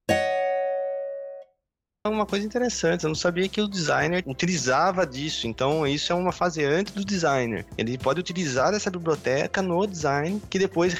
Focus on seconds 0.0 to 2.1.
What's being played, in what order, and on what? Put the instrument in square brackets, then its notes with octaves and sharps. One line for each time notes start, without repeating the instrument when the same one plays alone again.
[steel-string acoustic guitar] C#5 D#5 F#5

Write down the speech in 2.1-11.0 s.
uma coisa interessante. Eu não sabia que o designer utilizava disso. Então, isso é uma fase antes do designer. Ele pode utilizar essa biblioteca no design, que depois